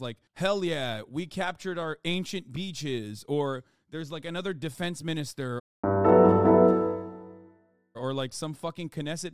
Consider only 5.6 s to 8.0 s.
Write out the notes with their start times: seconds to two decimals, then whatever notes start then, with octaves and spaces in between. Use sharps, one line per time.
5.84 G2
6.04 F#3 B3 E4 A4
6.24 G2
6.44 F#3 B3 E4 A4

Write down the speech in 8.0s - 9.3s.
or like some fucking Knesset